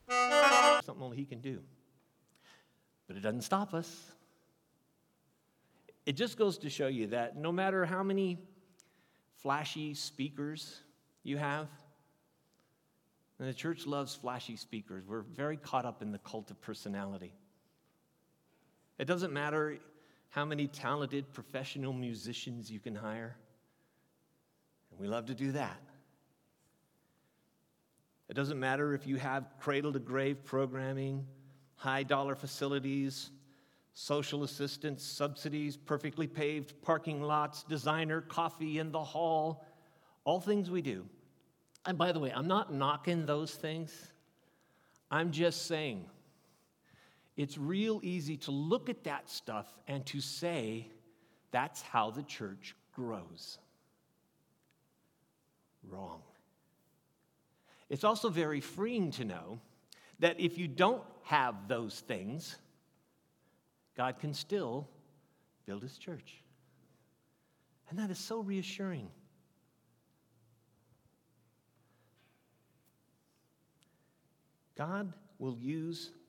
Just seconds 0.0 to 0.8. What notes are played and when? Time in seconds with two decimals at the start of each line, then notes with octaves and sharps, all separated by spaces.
0.10 B3
0.30 D4
0.42 C#4
0.51 B3
0.61 D4